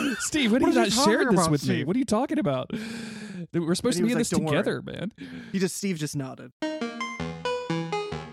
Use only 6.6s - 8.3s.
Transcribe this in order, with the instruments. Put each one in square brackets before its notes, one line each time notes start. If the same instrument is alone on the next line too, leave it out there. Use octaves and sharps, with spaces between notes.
[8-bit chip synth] D#4
A#3
C6
E2
B4
E3
G#4
D#2